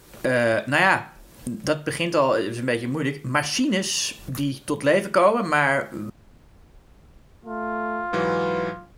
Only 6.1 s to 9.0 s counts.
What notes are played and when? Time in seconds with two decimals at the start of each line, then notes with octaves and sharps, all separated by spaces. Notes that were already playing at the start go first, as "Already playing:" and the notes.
7.45 A3 F4
8.13 G#2 E3 F#3 B4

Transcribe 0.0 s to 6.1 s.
eh, nou ja, dat begint al, is een beetje moeilijk. Machines die tot leven komen, maar